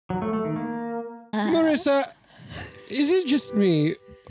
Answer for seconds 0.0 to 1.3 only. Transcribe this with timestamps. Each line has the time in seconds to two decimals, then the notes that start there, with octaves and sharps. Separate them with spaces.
0.10 F#3
0.22 A3
0.33 A3
0.45 D#3
0.56 A#3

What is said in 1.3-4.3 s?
Marissa, is it just me,